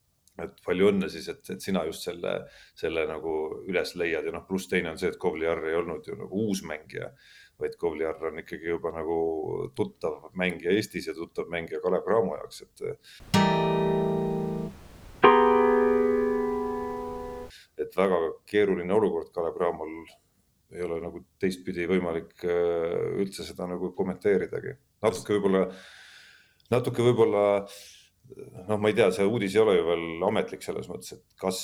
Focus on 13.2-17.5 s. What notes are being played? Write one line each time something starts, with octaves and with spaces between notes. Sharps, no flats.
E3 G3 A3 G4 A#4 D#5
B3 G4 G#4 A#5 C6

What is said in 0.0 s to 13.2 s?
et palju õnne siis, et, et sina just selle, selle nagu üles leiad ja noh, pluss teine on see, et Kovliar ei olnud ju nagu uus mängija vaid Kovliar on ikkagi juba nagu tuttav mängija Eestis ja tuttav mängija Kalev Cramo jaoks, et,